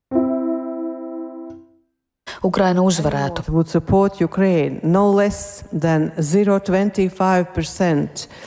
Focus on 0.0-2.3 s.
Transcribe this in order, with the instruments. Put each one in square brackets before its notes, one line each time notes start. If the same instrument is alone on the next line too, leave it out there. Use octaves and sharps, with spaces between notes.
[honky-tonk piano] C4 E4